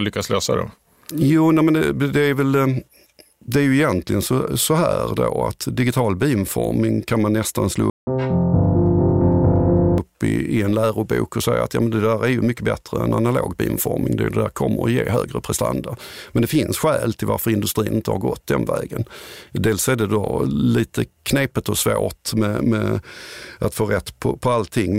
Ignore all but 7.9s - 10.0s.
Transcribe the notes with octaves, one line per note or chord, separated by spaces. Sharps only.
C3
F2
G1
F3
C3
F2
G1
F3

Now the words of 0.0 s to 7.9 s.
lyckas lösa då? Jo, nej, men det, det, är väl eh, det är ju egentligen så, så, här då att digital beamforming kan man nästan slå